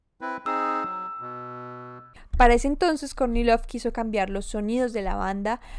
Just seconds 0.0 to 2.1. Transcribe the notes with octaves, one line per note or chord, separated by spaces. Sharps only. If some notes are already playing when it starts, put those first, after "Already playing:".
C4 E4 B4
C4 D#4 G#4 E6
F#3
B2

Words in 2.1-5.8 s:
Para ese entonces Courtney Love quiso cambiar los sonidos de la banda